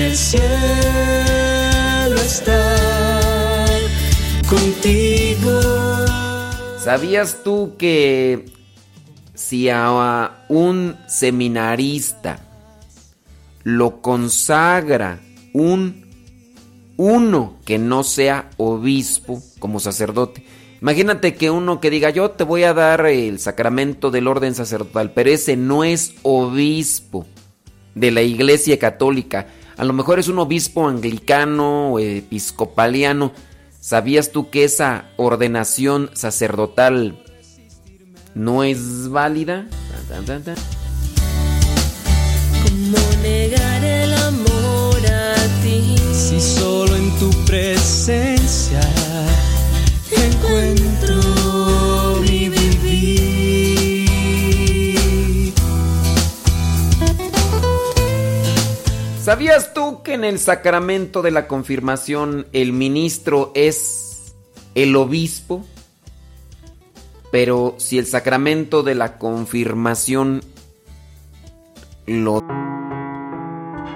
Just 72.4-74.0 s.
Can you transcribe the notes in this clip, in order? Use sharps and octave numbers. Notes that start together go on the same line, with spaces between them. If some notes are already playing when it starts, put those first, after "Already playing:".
Already playing: E3
C#3
C#3
E3
D4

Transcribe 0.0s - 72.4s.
el cielo estar contigo. ¿Sabías tú que si a un seminarista lo consagra un uno que no sea obispo como sacerdote? Imagínate que uno que diga yo te voy a dar el sacramento del orden sacerdotal, pero ese no es obispo de la iglesia católica. A lo mejor es un obispo anglicano o episcopaliano. ¿Sabías tú que esa ordenación sacerdotal no es válida? Tan, tan, tan, tan. ¿Cómo negar el amor a ti? Si solo en tu presencia encuentro ¿Sabías tú que en el sacramento de la confirmación el ministro es el obispo? Pero si el sacramento de la confirmación lo